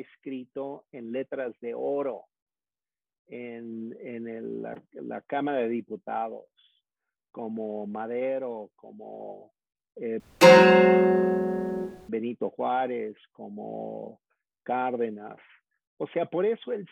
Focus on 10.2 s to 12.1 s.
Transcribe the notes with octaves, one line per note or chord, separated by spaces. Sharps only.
E2 F#3 G#3 F#4 C5 A#5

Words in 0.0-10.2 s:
escrito en letras de oro en, en la, la, Cámara de Diputados, como Madero, como eh,